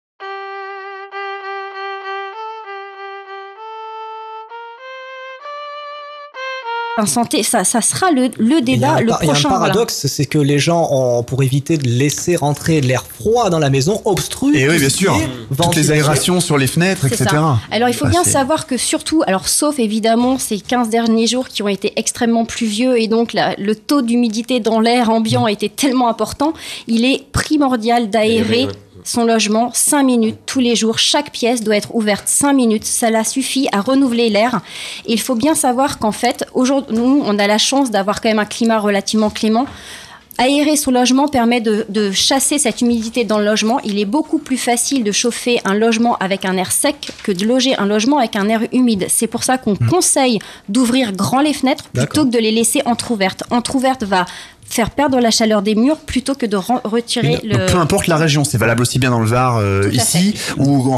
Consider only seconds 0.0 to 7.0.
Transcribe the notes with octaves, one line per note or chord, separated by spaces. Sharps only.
G4
G4
G4
G4
G4
A4
G4
G4
G4
A4
A#4
C5
D5
C5
A#4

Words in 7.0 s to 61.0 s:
un santé, ça, ça sera le, le Il y a débat, un le par- il y a prochain. un voilà. paradoxe, c'est que les gens, ont, pour éviter de laisser rentrer de l'air froid dans la maison, obstruent. Et oui, tout bien ce qui sûr. est Toutes les ventilation. aérations sur les fenêtres, etc. ça. Alors il faut Bah, bien savoir que surtout, alors sauf évidemment ces 15 derniers jours qui ont été extrêmement pluvieux et donc la- le taux d'humidité dans l'air ambiant était tellement important, il est primordial d'aérer. ouais. Son logement 5 minutes tous les jours. Chaque pièce doit être ouverte 5 minutes. Cela suffit à renouveler l'air. Il faut bien savoir qu'en fait, aujourd'hui, nous, on a la chance d'avoir quand même un climat relativement clément. Aérer son logement permet de, de chasser cette humidité dans le logement. Il est beaucoup plus facile de chauffer un logement avec un air sec que de loger un logement avec un air humide. C'est pour ça qu'on conseille d'ouvrir grand les fenêtres plutôt que de les laisser entrouvertes. Entrouverte va faire perdre la chaleur des murs plutôt que de retirer le... peu importe la région, c'est valable aussi bien dans le Var euh, ici ou en